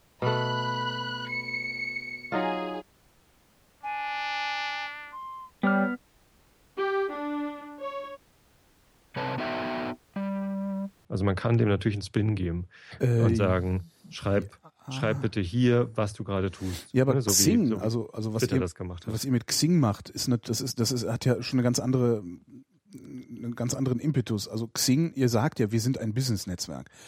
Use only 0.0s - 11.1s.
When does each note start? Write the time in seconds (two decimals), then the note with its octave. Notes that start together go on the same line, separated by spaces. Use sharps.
0.22 B2 A3 B5 F#6
1.30 C#7
2.32 F#3 D#4 F4 G#4
3.83 D4 G#5
5.12 C6
5.63 G3 B3 C#5 F6
6.77 G4
7.12 D4
7.80 C#5
9.16 C3 C4 A4 B4 C#5 A5
9.38 B3 D#4 F#4 A4 E5 G5
10.16 G3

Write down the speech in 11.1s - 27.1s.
Also man kann dem natürlich einen Spin geben äh, und sagen, schreib, ah. schreib bitte hier, was du gerade tust. Ja, aber ne? so Xing, wie, so also, also was ihr, was ihr mit Xing macht, ist, nicht, das ist, das ist, hat ja schon eine ganz andere einen ganz anderen Impetus. Also Xing, ihr sagt ja, wir sind ein Business-Netzwerk.